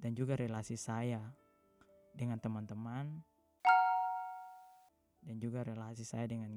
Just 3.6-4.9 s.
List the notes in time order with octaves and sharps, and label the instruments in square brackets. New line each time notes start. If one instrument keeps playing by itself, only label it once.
[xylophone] F#5 A#5 F6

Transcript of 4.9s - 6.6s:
dan juga relasi saya dengan